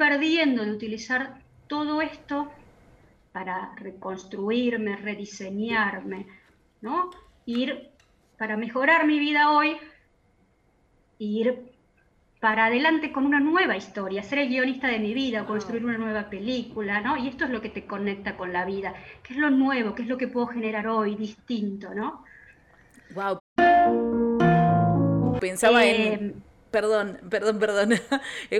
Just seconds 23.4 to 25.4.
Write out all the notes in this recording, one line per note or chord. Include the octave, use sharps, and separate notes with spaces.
D4 F4
A#3
A#3
E3 F4
A2
C#4
B3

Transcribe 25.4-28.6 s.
pensaba en eh, Perdón, perdón, perdón. Eh,